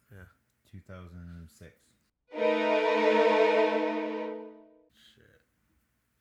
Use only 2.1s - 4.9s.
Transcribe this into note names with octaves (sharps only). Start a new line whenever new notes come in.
A3 D#4 A#4 B4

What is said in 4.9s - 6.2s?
Shit.